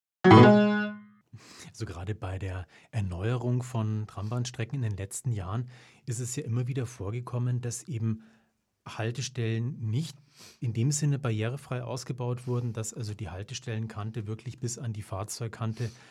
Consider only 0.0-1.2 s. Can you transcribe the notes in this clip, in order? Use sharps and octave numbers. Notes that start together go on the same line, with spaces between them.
F#3
A2
B2
G#3